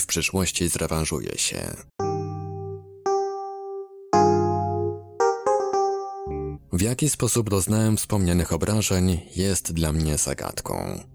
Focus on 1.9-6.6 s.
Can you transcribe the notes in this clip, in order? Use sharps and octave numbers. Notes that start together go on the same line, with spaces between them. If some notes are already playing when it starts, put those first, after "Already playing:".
G2 D#3 G4
G4
G2 D#3 F4 G#4
G4 A#4
G#4 C5
G4
G4
D2 D3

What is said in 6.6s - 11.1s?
W jaki sposób doznałem wspomnianych obrażeń jest dla mnie zagadką.